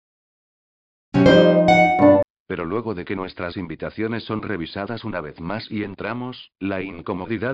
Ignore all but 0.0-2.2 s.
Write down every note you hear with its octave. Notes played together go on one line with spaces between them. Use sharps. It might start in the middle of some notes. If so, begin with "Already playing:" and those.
C3 F#3 C#4
F2 G3 D#4 C5
F#5
G2 D4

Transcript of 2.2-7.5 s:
Pero luego de que nuestras invitaciones son revisadas una vez más y entramos, la incomodidad